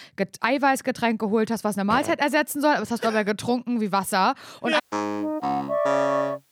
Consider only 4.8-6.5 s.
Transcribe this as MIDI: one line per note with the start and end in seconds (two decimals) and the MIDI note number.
4.92 5.23 44
5.18 5.39 63
5.42 5.70 37
5.42 5.61 78
5.68 6.34 74
5.68 6.34 76
5.68 6.34 85
5.85 6.33 49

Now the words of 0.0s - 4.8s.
Get Eiweißgetränk geholt hast, was eine Mahlzeit ersetzen soll. Das hast du aber getrunken wie Wasser und Ja.